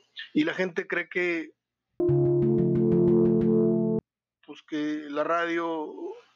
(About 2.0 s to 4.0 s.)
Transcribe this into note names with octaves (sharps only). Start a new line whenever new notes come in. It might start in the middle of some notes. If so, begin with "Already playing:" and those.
Already playing: D#4 F4
C#3
C#3
A3
F3
A3
F3
A3
A3
A3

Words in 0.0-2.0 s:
y la gente cree que,